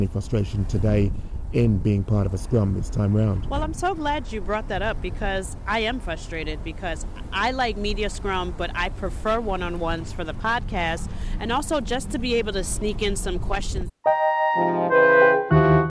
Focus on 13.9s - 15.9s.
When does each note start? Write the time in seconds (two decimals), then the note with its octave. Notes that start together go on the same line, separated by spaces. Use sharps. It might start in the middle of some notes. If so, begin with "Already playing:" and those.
14.06 D#5 G5 A#5
14.56 G#2 C3 F3
14.90 C#3 E3 B4 C5
15.22 G#4 G5
15.51 D#2 D#3 F3 E4 F#4 G4 F#6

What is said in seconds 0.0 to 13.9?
any frustration today in being part of a scrum this time round. Well, I'm so glad you brought that up because I am frustrated because I like Media Scrum, but I prefer one on ones for the podcast and also just to be able to sneak in some questions